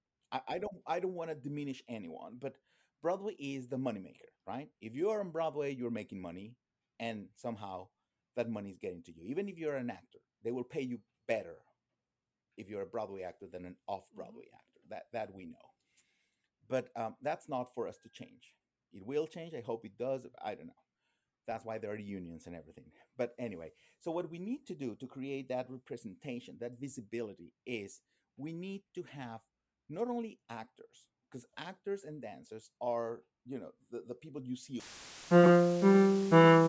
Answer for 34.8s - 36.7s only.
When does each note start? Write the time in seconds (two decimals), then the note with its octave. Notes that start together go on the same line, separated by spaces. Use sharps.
35.32 F3
35.83 G3
36.32 E3